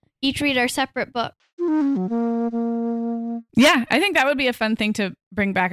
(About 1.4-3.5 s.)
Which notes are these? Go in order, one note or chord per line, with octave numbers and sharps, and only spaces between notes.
F4
D#4
C#4
F#3
A#3
A#3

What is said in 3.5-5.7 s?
Yeah, I think that would be a fun thing to bring back.